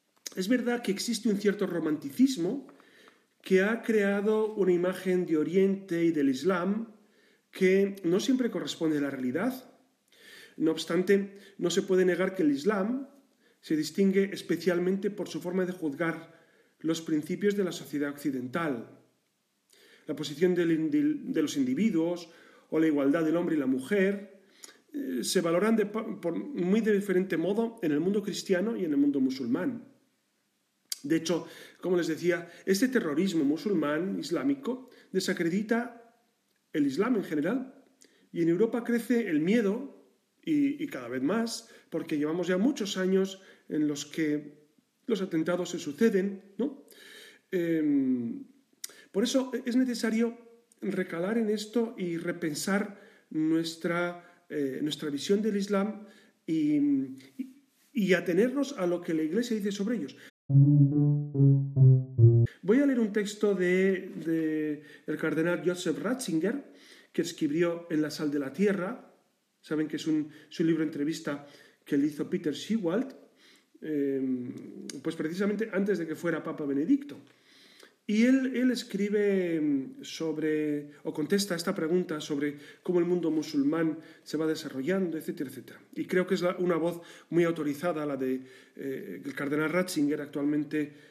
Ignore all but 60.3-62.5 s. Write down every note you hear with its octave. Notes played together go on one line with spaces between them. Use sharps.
C#3
D3
C#3
D3
C#3
C3
A#2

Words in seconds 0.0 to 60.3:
es verdad que existe un cierto romanticismo que ha creado una imagen de Oriente y del Islam que no siempre corresponde a la realidad. No obstante, no se puede negar que el Islam se distingue especialmente por su forma de juzgar los principios de la sociedad occidental, la posición de los individuos o la igualdad del hombre y la mujer, eh, se valoran por muy de diferente modo en el mundo cristiano y en el mundo musulmán. De hecho, como les decía, este terrorismo musulmán islámico desacredita el Islam en general y en Europa crece el miedo y, cada vez más porque llevamos ya muchos años en los que los atentados se suceden, ¿no? Em, por eso es necesario recalar en esto y repensar nuestra eh, nuestra visión del Islam y, y atenernos a lo que la Iglesia dice sobre ellos.